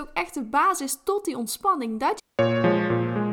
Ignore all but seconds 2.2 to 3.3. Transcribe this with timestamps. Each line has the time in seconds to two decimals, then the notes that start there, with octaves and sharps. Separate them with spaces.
2.39 A#2 C#5
2.64 F3 G#3
2.90 A#2
3.16 G#3